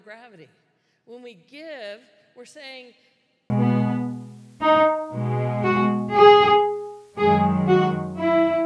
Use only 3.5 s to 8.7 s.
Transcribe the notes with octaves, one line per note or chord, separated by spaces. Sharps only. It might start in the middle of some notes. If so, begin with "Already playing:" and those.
Already playing: B2 G#3
B3
D#4
B2 G#3
F#4
G#4
F#2 D#3 G#3 G#4
F#4
E4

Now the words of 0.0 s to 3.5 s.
gravity. When we give, we're saying,